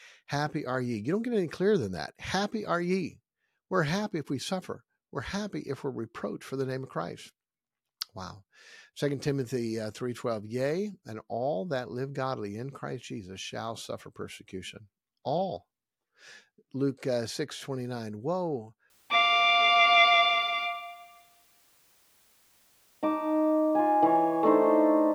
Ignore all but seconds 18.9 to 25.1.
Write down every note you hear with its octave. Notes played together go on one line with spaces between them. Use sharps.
F5 D6
D#4 A5 D6
F4 G#5
E3 C#5
A3 D4 D#4 C5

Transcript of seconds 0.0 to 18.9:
Happy are ye. You don't get any clearer than that. Happy are ye. We're happy if we suffer. We're happy if we're reproached for the name of Christ. Wow. Second Timothy uh, 3.12, Yea, and all that live godly in Christ Jesus shall suffer persecution. All. Luke uh, six twenty nine. Woe